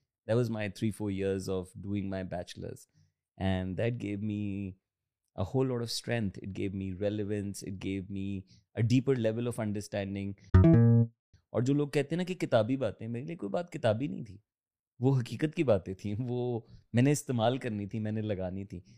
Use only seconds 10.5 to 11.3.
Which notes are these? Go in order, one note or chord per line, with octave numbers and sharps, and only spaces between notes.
F#2
E3
A#2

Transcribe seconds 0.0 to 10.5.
that was my three four years of doing my bachelors and that gave me a whole odd of strength it gave me relevance it gave me a deeper level of understanding